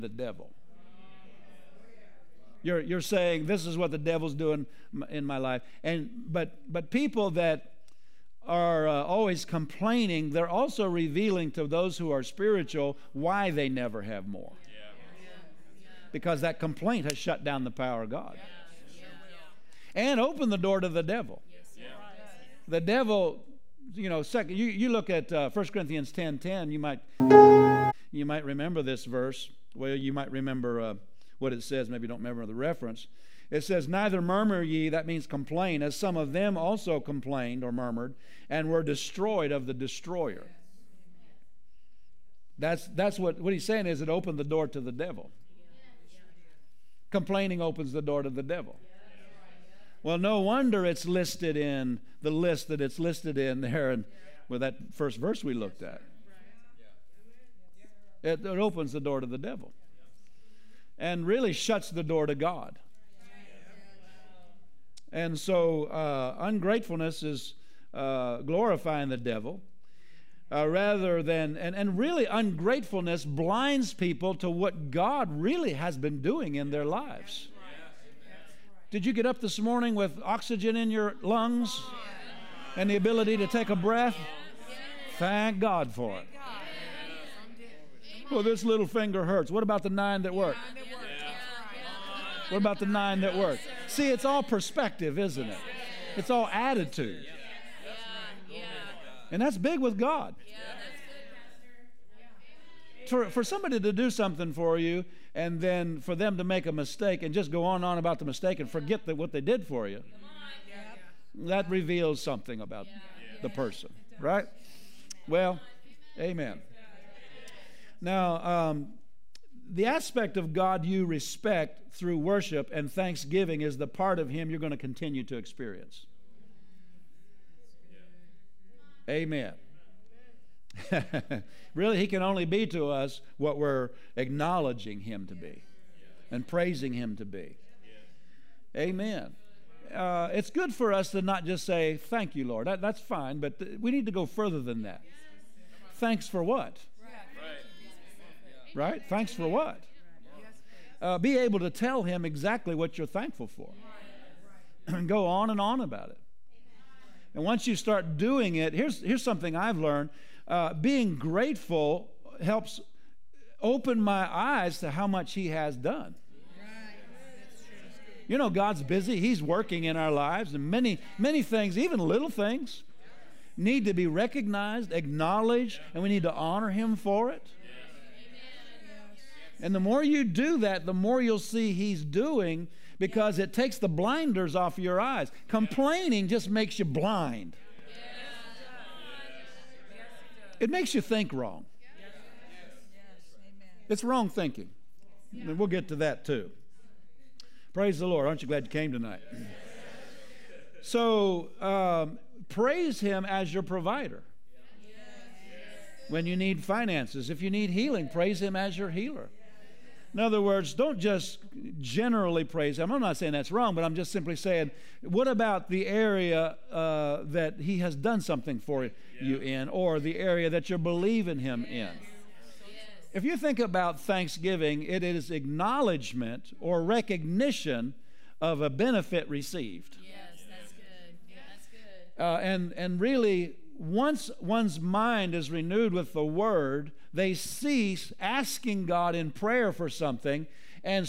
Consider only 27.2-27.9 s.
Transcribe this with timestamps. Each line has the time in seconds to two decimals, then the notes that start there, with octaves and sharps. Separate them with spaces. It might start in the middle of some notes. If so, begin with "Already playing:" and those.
Already playing: C3
27.30 G#4